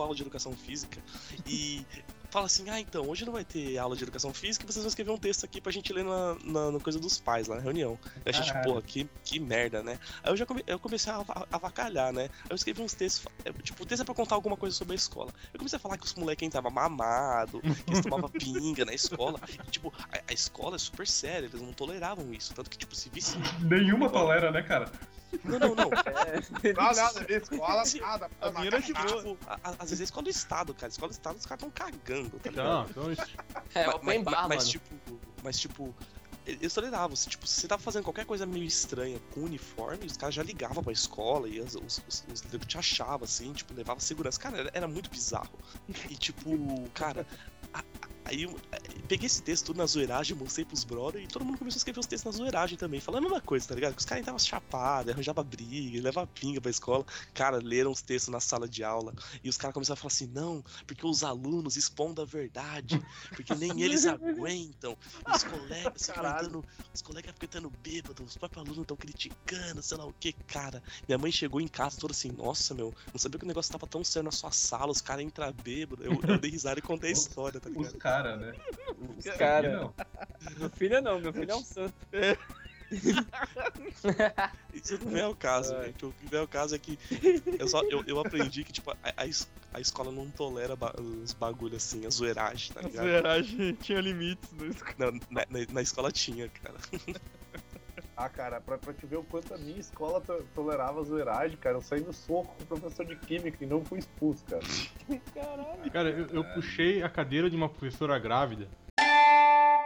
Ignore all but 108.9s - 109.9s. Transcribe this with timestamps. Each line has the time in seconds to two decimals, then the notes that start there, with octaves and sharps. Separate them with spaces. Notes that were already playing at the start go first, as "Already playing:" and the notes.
108.98 D4 A5